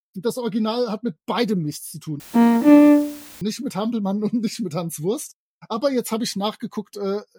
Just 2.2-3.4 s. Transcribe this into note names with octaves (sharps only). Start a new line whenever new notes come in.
A#3
D4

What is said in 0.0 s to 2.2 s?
Das Original hat mit beidem nichts zu tun.